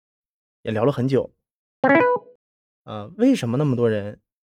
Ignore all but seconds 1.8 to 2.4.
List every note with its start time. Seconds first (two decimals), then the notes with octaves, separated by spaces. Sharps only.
1.84 C4
1.89 C#4
1.95 E4
2.00 B4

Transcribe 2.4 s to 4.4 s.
呃，为什么那么多人